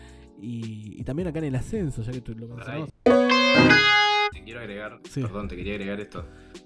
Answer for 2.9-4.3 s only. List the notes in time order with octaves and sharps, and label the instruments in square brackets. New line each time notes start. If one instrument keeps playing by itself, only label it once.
[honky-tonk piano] B3 C#5
[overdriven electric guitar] C5
[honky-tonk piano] F2 B2 D#3
[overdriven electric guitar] G#4 [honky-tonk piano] F#6